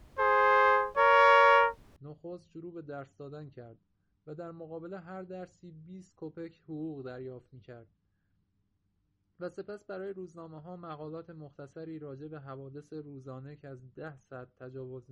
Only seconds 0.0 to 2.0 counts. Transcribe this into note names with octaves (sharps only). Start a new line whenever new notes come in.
G#4 C5
A#4 C#5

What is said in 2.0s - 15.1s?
نخست شروع به درس دادن کرد و در مقابل هر درسی 20 کپک حقوق دریافت می‌کرد. و سپس برای ها مقالات مختصری راجع به حوادث روزانه که از ده صد تجاوز